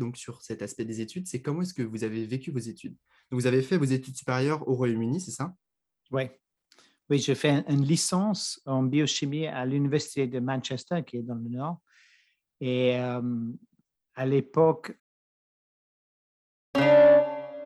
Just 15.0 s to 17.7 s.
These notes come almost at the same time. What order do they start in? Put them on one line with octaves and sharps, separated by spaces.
C#4 C#3 D4